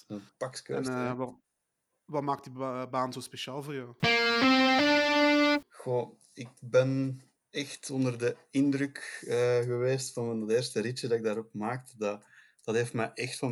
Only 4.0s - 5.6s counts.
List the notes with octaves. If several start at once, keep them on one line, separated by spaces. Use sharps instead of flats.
A#3
C4
D4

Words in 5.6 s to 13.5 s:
Goh, ik ben echt onder de indruk geweest van het eerste ritje dat ik daarop maakte. Dat, dat heeft mij echt van